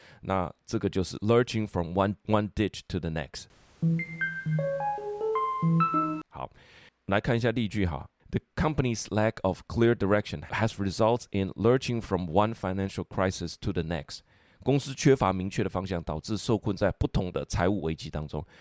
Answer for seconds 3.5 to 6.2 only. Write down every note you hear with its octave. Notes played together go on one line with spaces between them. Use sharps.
E3
C7
G6
D#3
C#5
G#5
G#4
A4
C6
E3
E6
D#4